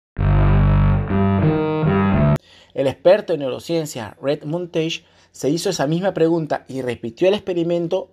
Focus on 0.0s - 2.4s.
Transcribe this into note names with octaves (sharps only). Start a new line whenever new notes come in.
G1
G2
D#3
G2
D2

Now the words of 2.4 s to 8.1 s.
El experto en neurociencia Red Montage se hizo esa misma pregunta y repitió el experimento